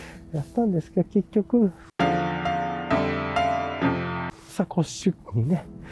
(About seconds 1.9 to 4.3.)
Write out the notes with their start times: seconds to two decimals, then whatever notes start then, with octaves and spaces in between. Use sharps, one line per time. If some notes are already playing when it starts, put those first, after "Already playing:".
1.99 E2 D3 F3 F5
2.45 F5
2.90 F2 D3 G3 E5
3.36 F5
3.82 F2 C3 F3